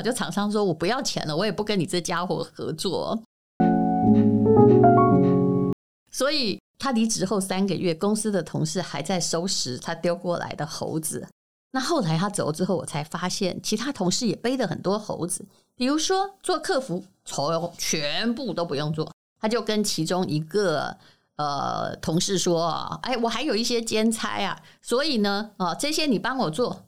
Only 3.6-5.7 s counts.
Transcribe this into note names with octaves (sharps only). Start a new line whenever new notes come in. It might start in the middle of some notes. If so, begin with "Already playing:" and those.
Already playing: F3 A3 C#4 F#5
A2 G#3 C#4
A4
B2 A3 D4 G#4
F#4
F5
C#6
C#3 F#3 C#4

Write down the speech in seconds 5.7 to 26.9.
所以他离职后三个月，公司的同事还在收拾他丢过来的猴子。那后来他走了之后，我才发现其他同事也背了很多猴子。比如说做客服，从全部都不用做，他就跟其中一个呃同事说：“哎，我还有一些兼差啊，所以呢，啊这些你帮我做。